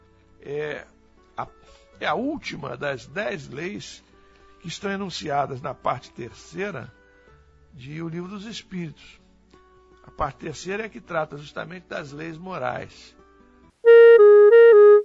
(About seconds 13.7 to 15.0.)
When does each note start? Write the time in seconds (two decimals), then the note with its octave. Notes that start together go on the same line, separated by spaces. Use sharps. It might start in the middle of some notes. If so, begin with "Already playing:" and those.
13.87 A#4
14.19 G#4
14.51 A#4
14.73 G#4